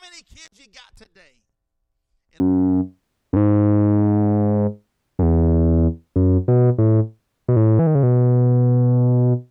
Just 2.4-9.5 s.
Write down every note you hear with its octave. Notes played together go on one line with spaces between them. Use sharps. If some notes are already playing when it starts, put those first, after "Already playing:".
Already playing: F#2
F#2
G#2
F#2
E2
F#2
B2
A2
B2
A2
E3
D#3
C#3
B2